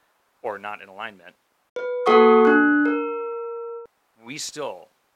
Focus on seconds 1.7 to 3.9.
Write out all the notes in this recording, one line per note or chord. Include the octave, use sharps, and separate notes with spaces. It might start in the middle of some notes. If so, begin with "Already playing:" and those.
B4
A#3 F#4 A4 F#5 C#6 D#6
D4 F#6
A#4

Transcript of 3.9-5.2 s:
we still